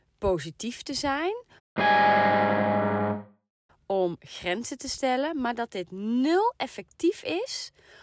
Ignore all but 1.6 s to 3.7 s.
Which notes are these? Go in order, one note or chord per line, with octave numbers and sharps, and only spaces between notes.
G#2 G3 G4 G#5